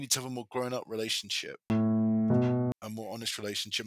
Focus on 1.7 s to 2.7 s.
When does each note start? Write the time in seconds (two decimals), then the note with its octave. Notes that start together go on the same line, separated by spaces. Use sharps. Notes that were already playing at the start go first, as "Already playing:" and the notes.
Already playing: A2
2.30 B2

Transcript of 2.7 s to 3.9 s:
a more honest relationship.